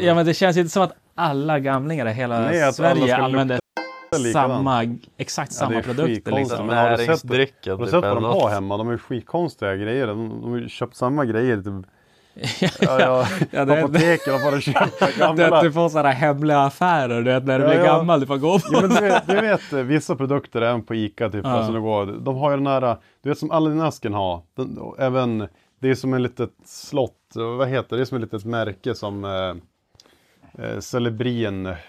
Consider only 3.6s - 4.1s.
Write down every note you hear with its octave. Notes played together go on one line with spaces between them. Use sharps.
C5